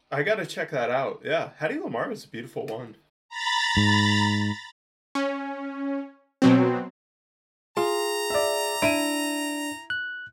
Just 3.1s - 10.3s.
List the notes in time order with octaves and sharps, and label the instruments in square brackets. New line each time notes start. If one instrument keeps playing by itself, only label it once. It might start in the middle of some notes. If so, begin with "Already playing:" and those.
[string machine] A#5 B5 A6
[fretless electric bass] G#2
[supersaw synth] C#4
B2 F#3 C4
[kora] F4 [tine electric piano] G#4 [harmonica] A#5
[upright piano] D5 E5
[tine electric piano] D4 [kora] E4 [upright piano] D7 D#7
[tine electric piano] F#6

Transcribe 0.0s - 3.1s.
I gotta check that out. Yeah, Hedy Lamarr was a beautiful one.